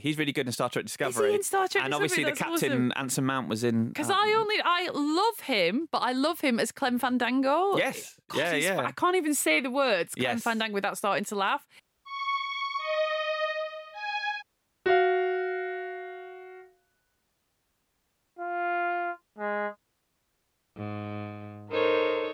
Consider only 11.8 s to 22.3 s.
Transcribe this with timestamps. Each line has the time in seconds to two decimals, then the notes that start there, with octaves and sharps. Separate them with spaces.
12.04 C#6
12.78 D#5
13.93 G#5
14.86 F#4 F5
18.39 F4
19.38 G#3
20.76 G#2
21.70 D#4 A4 A#4 C5 C#5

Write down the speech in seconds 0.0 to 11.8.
He's really good in Star Trek Discovery. in Star Trek and obviously Discovery? the captain awesome. Anson Mount was in. Because um, I only I love him, but I love him as Clem Fandango. Yes. God, Yeah, yeah. I can't even say the words Clem Yes. Fandango without starting to laugh.